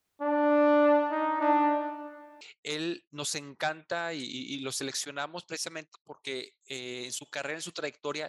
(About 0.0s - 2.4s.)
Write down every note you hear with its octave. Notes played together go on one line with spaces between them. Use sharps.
D4
D#4
D4